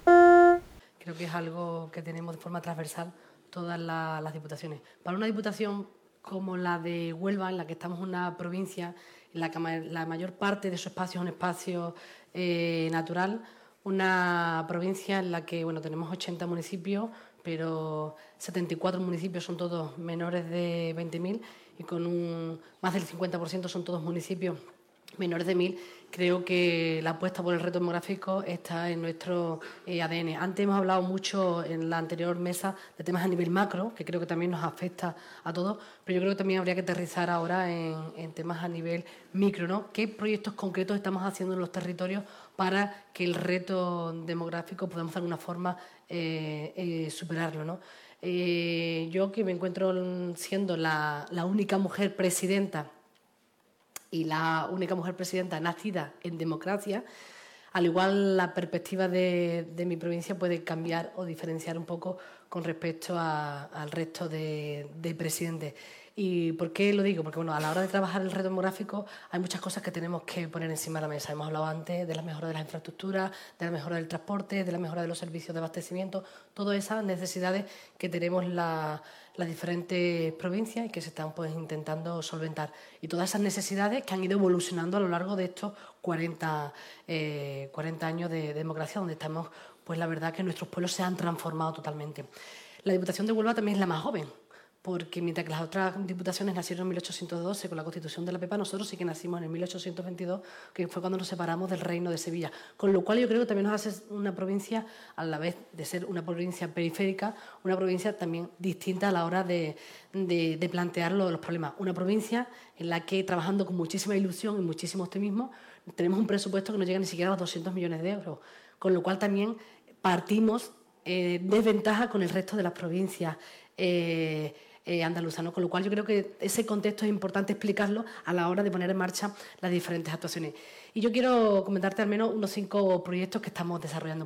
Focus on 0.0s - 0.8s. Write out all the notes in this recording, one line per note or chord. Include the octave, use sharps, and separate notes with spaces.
F4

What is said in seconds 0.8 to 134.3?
Creo que es algo que tenemos de forma transversal todas las diputaciones. Para una diputación como la de Huelva, en la que estamos una provincia en la que la mayor parte de su espacio es un espacio eh, natural, una provincia en la que bueno, tenemos 80 municipios, pero 74 municipios son todos menores de 20.000 y con un, más del 50% son todos municipios menores de 1.000, creo que la apuesta por el reto demográfico está en nuestro eh, ADN. Antes hemos hablado mucho en la anterior mesa de temas a nivel macro, que creo que también nos afecta a todos, pero yo creo que también habría que aterrizar ahora en, temas a nivel micro, ¿no? ¿Qué proyectos concretos estamos haciendo en los territorios para que el reto demográfico podamos de alguna forma eh, eh, superarlo, ¿no? yo que me encuentro siendo la única mujer presidenta y la única mujer presidenta nacida en democracia, al igual la perspectiva de, mi provincia puede cambiar o diferenciar un poco con respecto al resto de presidentes. ¿Y por qué lo digo? Porque bueno, a la hora de trabajar el reto demográfico hay muchas cosas que tenemos que poner encima de la mesa. Hemos hablado antes de la mejora de las infraestructuras, de la mejora del transporte, de la mejora de los servicios de abastecimiento, todas esas necesidades que tenemos las diferentes provincias y que se están pues intentando solventar. Y todas esas necesidades que han ido evolucionando a lo largo de estos 40, 40 eh, años de, de democracia, donde estamos, pues la verdad que nuestros pueblos se han transformado totalmente. La Diputación de Huelva también es la más joven porque mientras que las otras diputaciones nacieron en 1812 con la constitución de la Pepa, nosotros sí que nacimos en 1822, que fue cuando nos separamos del reino de Sevilla. Con lo cual yo creo que también nos hace una provincia, a la vez de ser una provincia periférica, una provincia también distinta a la hora de, plantear los problemas. Una provincia en la que, trabajando con muchísima ilusión y muchísimo optimismo, tenemos un presupuesto que no llega ni siquiera a los 200 millones de euros. Con lo cual también partimos eh, desventaja con el resto de las provincias. Eh, eh, andaluzano, con lo cual yo creo que ese contexto es importante explicarlo a la hora de poner en marcha las diferentes actuaciones. Y yo quiero comentarte al menos unos cinco proyectos que estamos desarrollando.